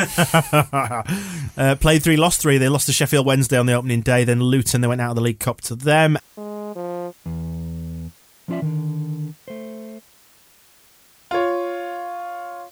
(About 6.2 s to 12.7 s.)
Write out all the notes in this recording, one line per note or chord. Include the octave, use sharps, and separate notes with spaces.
G#3
F3
E2
F3 A3 C#4 F4 D5 E5
D3 D#3
A3 C5
F4 C#5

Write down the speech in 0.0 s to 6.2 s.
uh, played three, lost three. They lost to Sheffield Wednesday on the opening day. Then Luton, they went out of the League Cup to them.